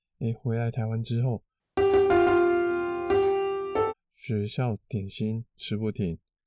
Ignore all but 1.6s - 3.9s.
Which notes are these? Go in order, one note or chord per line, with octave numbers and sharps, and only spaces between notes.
G4
G4
F4
F4
G4
A4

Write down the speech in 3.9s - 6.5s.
学校点心吃不停，